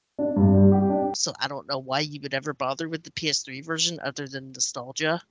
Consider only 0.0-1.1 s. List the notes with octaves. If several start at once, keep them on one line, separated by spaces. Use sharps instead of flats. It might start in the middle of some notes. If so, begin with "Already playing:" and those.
D4
G2
G3
G4
D4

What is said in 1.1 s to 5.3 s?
So I don't know why you would ever bother with the PS3 version other than nostalgia.